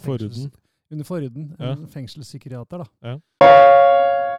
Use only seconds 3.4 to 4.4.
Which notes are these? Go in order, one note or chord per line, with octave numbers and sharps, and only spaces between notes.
C#5 F5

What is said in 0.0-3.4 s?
Forhuden. Under forhuden. En Ja. fengselspsykiater, da. Ja.